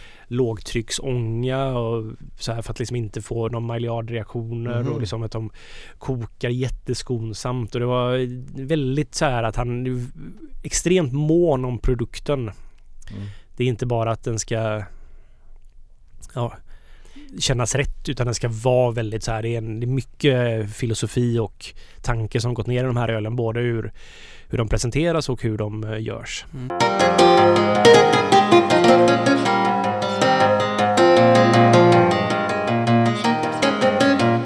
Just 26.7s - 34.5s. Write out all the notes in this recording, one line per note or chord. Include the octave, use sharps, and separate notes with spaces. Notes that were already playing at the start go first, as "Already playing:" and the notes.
Already playing: F2
G3 A#4
F2 G#4
F3 G4
G#2
G#3
G#2
A#4
D#3 G#4
G2 G#4
G#3 G4
G2 F4
F3 D#4
A#3
A#2 C4
G#3 C#4
A#2 C#4
G3 A#3
G#2
G#2
G3
D#3 C4
G#2
G#3
G#2
F3 C4
A#2
G#3
A#2
F3
G2
G#3
G2
G#3
A#2
A#2
G#3
D#3 A#3
G2
G#3 C#4
G2 C4
G#3 C#4
A#2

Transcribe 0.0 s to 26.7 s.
lågtrycksånga och så här för att liksom inte få någon miljardreaktioner Mhm. och liksom att de kokar jätteskonsamt och det var väldigt så här att han är extremt mån om produkten. Mm. Det är inte bara att den ska ja, kännas rätt utan den ska vara väldigt så här. Det är, en, det är mycket filosofi och tanke som gått ner i de här ölen. Både ur hur de presenteras och hur de eh, görs.